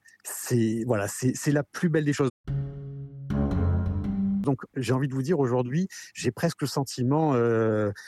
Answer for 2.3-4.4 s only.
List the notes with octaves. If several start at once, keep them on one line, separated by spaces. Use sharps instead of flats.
C#3
C#2
F2
G2
G3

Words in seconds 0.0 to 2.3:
c'est voilà, c'est la plus belle des choses.